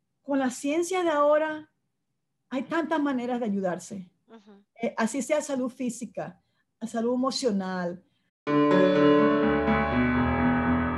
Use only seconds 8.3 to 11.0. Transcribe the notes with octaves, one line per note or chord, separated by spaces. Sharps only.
D3
F#3
D3
A3
D2
D2
B2
E1
E2
E2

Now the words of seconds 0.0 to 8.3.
con la ciencia de ahora, hay tantas maneras de ayudarse. Eh, así sea salud física, salud emocional,